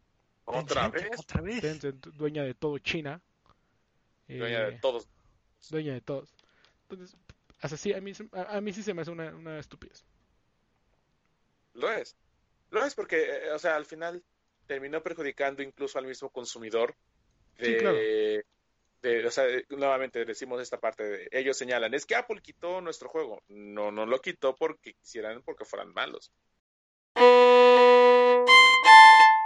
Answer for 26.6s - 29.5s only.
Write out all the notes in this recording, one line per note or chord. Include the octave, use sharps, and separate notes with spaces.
B3
C6
A5 C6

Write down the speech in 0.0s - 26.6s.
¿Otra vez? ¿Otra vez? Tencent, dueña de todo China. Dueña de todos. Dueña de todos. Entonces, así, a mí, a, mí sí se me hace una, una estupidez. Lo es. Lo es porque, eh, o sea, al final terminó perjudicando incluso al mismo consumidor. De, de, o sea, nuevamente decimos esta parte de, ellos señalan, es que Apple quitó nuestro juego. No, no lo quitó porque quisieran, porque fueran malos.